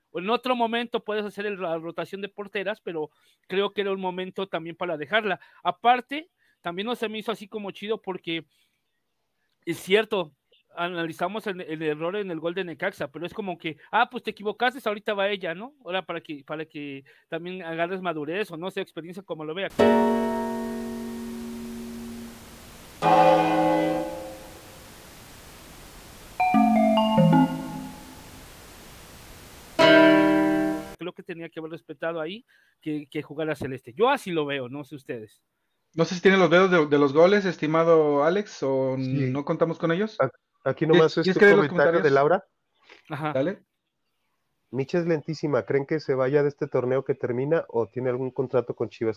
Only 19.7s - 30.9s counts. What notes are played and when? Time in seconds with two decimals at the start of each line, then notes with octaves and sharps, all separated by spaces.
19.79 A#3 F#4 G#4 A#4 D5 E5
23.02 E2 G#2
26.40 F#5
26.54 A3
26.76 E5
26.97 A5
27.17 E3
27.33 C4
29.79 D#3 G3 E4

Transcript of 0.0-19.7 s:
En otro momento puedes hacer la rotación de porteras, pero creo que era un momento también para dejarla. Aparte, también no se me hizo así como chido porque es cierto, analizamos el, error en el gol de Necaxa, pero es como que, ah, pues te equivocaste, ahorita va ella, ¿no? Ahora para que, para que también agarres madurez o no sé, experiencia como lo vea,